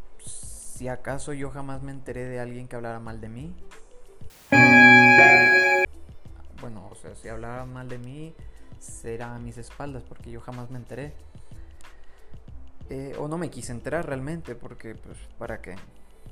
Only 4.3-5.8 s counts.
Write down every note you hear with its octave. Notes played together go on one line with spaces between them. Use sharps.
B2 C#4 G#5 D7
F#4 C#5 F5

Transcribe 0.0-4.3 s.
si acaso yo jamás me enteré de alguien que hablara mal de mí.